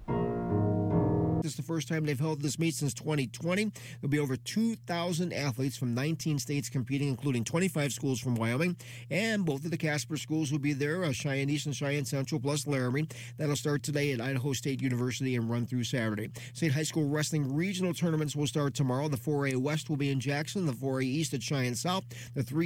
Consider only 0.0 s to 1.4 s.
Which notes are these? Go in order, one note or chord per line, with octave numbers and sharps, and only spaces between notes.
A#1 A#3
G#2
E1